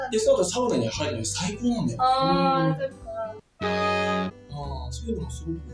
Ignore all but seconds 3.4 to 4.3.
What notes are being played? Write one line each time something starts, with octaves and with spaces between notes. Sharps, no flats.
F#2 G#4 D#5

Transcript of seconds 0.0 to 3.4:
で、その後サウナに入るのに最高なんだよ。ああ、そっか。